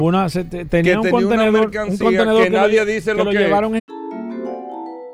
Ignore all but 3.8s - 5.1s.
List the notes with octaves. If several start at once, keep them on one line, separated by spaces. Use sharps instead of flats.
C#4 E4 G#4 A4 A5 A#5
G3 A#3 F4 E5
B3 C4 F#4 G4 A4 C5
D5 F5 F#5 G#5
E4 A5 A#5
B4